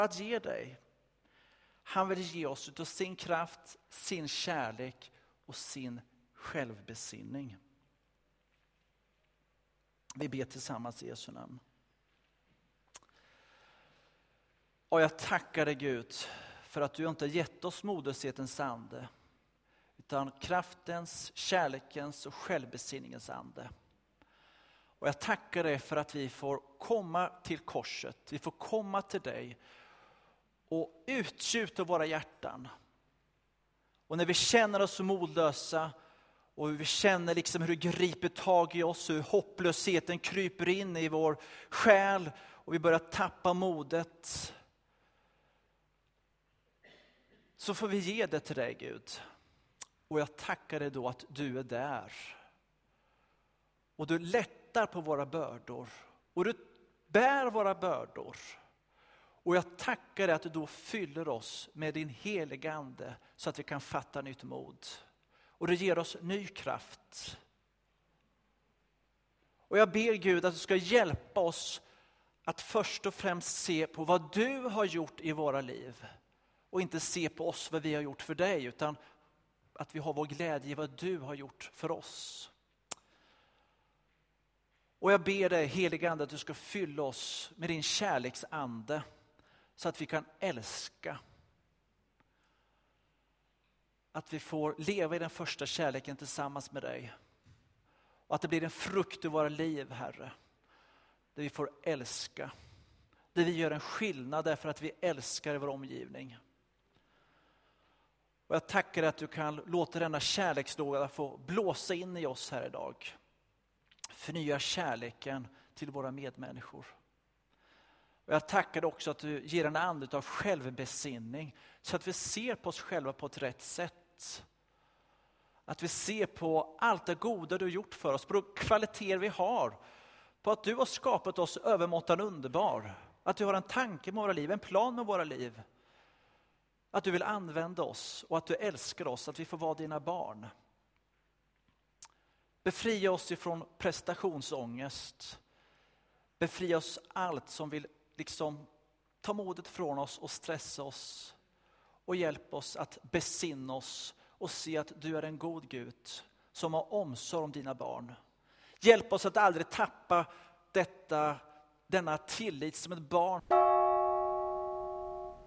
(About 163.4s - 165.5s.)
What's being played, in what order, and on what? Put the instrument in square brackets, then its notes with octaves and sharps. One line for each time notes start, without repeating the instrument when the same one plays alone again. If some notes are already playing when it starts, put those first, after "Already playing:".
[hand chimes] F#4 D#5 F5 G#5 C#6 E6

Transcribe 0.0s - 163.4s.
att ge dig. Han vill ge oss av sin kraft, sin kärlek och sin självbesinning. Vi ber tillsammans i Jesu namn. Och jag tackar dig Gud för att du inte har gett oss modershetens ande utan kraftens, kärlekens och självbesinningens ande. Och jag tackar dig för att vi får komma till korset, vi får komma till dig och utgjuter våra hjärtan. Och när vi känner oss modlösa och vi känner liksom hur det griper tag i oss, hur hopplösheten kryper in i vår själ och vi börjar tappa modet. Så får vi ge det till dig Gud. Och jag tackar dig då att du är där. Och du lättar på våra bördor. Och du bär våra bördor. Och jag tackar dig att du då fyller oss med din heliga Ande så att vi kan fatta nytt mod. Och du ger oss ny kraft. Och jag ber Gud att du ska hjälpa oss att först och främst se på vad du har gjort i våra liv. Och inte se på oss vad vi har gjort för dig, utan att vi har vår glädje i vad du har gjort för oss. Och jag ber dig helige Ande att du ska fylla oss med din kärleksande så att vi kan älska. Att vi får leva i den första kärleken tillsammans med dig. Och att det blir en frukt i våra liv, Herre. Där vi får älska. Där vi gör en skillnad därför att vi älskar i vår omgivning. Och jag tackar dig att du kan låta denna kärlekslåga få blåsa in i oss här idag. Förnya kärleken till våra medmänniskor. Och jag tackar dig också att du ger en ande av självbesinning så att vi ser på oss själva på ett rätt sätt. Att vi ser på allt det goda du har gjort för oss, på de kvaliteter vi har. På att du har skapat oss övermåttan underbar. Att du har en tanke med våra liv, en plan med våra liv. Att du vill använda oss och att du älskar oss, att vi får vara dina barn. Befria oss ifrån prestationsångest. Befria oss allt som vill liksom ta modet från oss och stressa oss. Och hjälp oss att besinna oss och se att du är en god Gud som har omsorg om dina barn. Hjälp oss att aldrig tappa detta, denna tillit som ett barn